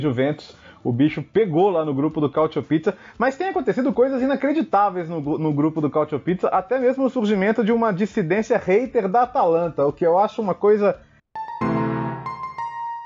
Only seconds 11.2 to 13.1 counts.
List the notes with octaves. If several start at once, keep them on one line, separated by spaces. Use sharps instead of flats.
A5
A#5
D2 C3 E3 A3 C6
A#5
C6
C6
A#5